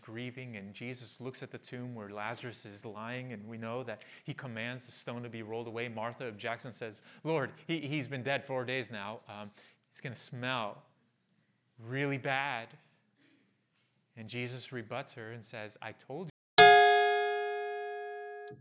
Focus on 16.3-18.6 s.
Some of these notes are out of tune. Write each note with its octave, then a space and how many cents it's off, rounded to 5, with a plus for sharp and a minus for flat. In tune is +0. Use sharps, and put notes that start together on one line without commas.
G#4 +0 F5 +35